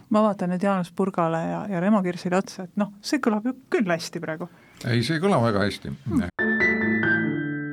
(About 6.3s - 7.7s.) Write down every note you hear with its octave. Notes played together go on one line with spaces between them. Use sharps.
A3 A6
G3 B6
A2 A6
E3 G6
D3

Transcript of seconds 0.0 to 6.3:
ma vaatan nüüd Jaanus Purgale ja, ja Remo Kirsile otsa, et noh, see kõlab ju küll hästi praegu ei, see ei kõla väga hästi,